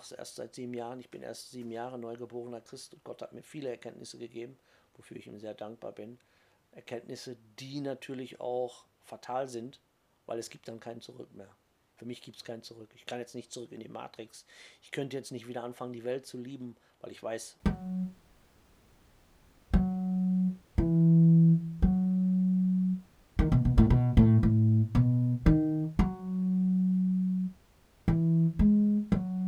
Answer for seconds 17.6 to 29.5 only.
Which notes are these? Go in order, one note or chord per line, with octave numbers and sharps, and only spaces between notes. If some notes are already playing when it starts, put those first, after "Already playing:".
F#3
F#3
E3
F#3
D#3
B2
B2
A2
B2
A2
A2
B2
D#3
F#3
E3
G#3
F#3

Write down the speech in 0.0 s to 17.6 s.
es erst seit sieben Jahren. Ich bin erst sieben Jahre neugeborener Christ und Gott hat mir viele Erkenntnisse gegeben, wofür ich ihm sehr dankbar bin. Erkenntnisse, die natürlich auch fatal sind, weil es gibt dann kein Zurück mehr. Für mich gibt es kein Zurück. Ich kann jetzt nicht zurück in die Matrix. Ich könnte jetzt nicht wieder anfangen, die Welt zu lieben, weil ich weiß,